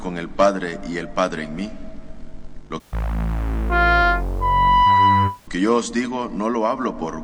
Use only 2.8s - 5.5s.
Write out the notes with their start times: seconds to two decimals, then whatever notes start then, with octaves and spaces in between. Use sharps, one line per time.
2.93 A1
3.71 F4
4.02 F#1
4.43 B5
4.86 G2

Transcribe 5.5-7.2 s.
que yo os digo no lo hablo por